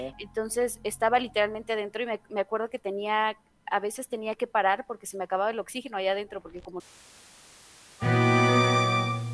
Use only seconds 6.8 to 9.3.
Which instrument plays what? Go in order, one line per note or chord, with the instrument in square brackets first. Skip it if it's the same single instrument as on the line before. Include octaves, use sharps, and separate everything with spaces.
[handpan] A#2 E3 [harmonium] F#3 D#5 G5 [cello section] B3 [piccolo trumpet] D6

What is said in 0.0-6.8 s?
Entonces estaba literalmente adentro y me, me acuerdo que tenía, a veces tenía que parar porque se me acababa el oxígeno allá adentro, porque como